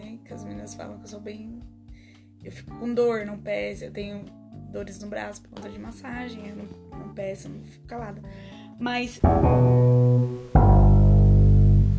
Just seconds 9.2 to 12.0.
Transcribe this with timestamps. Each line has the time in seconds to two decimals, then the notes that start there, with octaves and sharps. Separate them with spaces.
9.24 E2
9.43 B2
10.55 G1